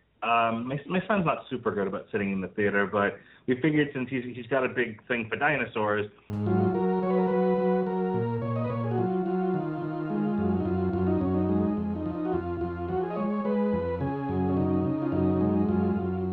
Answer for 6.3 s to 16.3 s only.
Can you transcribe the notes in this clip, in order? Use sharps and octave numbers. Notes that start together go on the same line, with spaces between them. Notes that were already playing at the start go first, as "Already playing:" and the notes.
Already playing: G#2
F#3 F4
F#3 A#4
F#3 C#5
B4
A#4
F#3 B4
F#3
F#3 A#4
A#2
A#2 C#5
D#5
B4
A#2 C#5
G#4
F#4
F#3 F4
F#3 F4
D#3
D#3
G#3
F#2
D#4
F#2 F4
F#2 F4
D#4
F#2 C#4
D#4
G#3
F2
D#4
F3
D#4
F#4
F2 F4
F2 F4
F3 F#4
G#4
D#5
G#3 C#5
C#5
G#3 B4
F2
C#3 G#4
F#2
C#4
C#3 D#4
C#3
F4
F#2 D#4
G#3
F#2 F4
F#2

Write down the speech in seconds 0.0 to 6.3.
um, my my son's not super good about sitting in the theater, but we figured since he's he's got a big thing for dinosaurs,